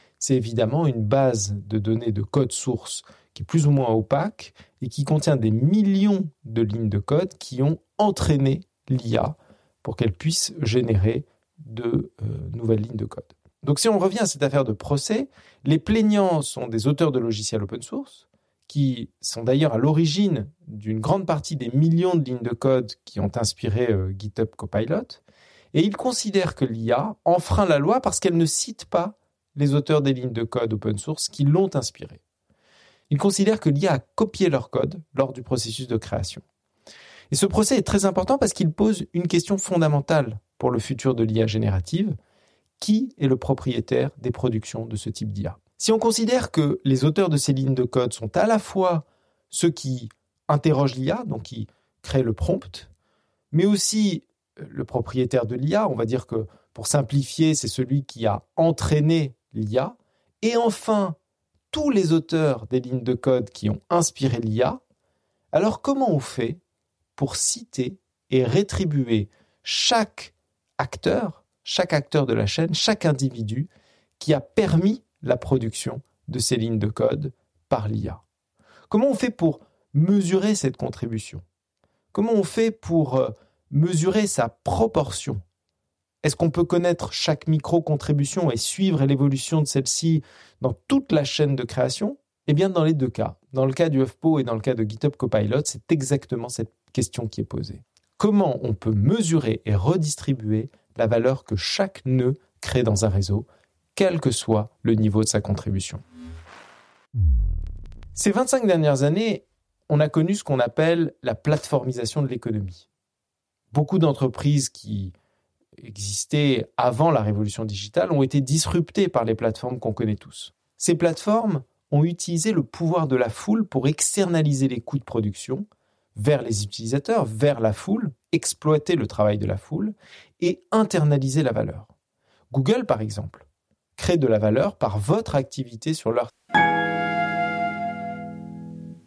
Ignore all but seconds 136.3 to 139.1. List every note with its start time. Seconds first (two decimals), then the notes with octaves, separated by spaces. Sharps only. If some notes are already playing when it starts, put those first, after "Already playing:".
136.54 E2 G#2 E3 F5 G#5 G#6 C#7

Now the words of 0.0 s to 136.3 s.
c'est évidemment une base de données de code source qui est plus ou moins opaque et qui contient des millions de lignes de code qui ont entraîné l'IA pour qu'elle puisse générer de euh, nouvelles lignes de code. Donc si on revient à cette affaire de procès, les plaignants sont des auteurs de logiciels open source, qui sont d'ailleurs à l'origine d'une grande partie des millions de lignes de code qui ont inspiré euh, GitHub Copilot, et ils considèrent que l'IA enfreint la loi parce qu'elle ne cite pas les auteurs des lignes de code open source qui l'ont inspiré. Ils considèrent que l'IA a copié leur code lors du processus de création. Et ce procès est très important parce qu'il pose une question fondamentale pour le futur de l'IA générative. Qui est le propriétaire des productions de ce type d'IA Si on considère que les auteurs de ces lignes de code sont à la fois ceux qui interrogent l'IA, donc qui créent le prompt, mais aussi le propriétaire de l'IA, on va dire que pour simplifier, c'est celui qui a entraîné l'IA, et enfin tous les auteurs des lignes de code qui ont inspiré l'IA, alors comment on fait pour citer et rétribuer chaque acteur, chaque acteur de la chaîne, chaque individu qui a permis la production de ces lignes de code par l'IA Comment on fait pour mesurer cette contribution? Comment on fait pour euh, mesurer sa proportion est-ce qu'on peut connaître chaque micro-contribution et suivre l'évolution de celle-ci dans toute la chaîne de création? Eh bien, dans les deux cas. Dans le cas du HuffPo et dans le cas de GitHub Copilot, c'est exactement cette question qui est posée. Comment on peut mesurer et redistribuer la valeur que chaque nœud crée dans un réseau, quel que soit le niveau de sa contribution? Ces 25 dernières années, on a connu ce qu'on appelle la plateformisation de l'économie. Beaucoup d'entreprises qui existaient avant la révolution digitale ont été disruptées par les plateformes qu'on connaît tous. Ces plateformes ont utilisé le pouvoir de la foule pour externaliser les coûts de production vers les utilisateurs, vers la foule, exploiter le travail de la foule et internaliser la valeur. Google, par exemple, crée de la valeur par votre activité sur leur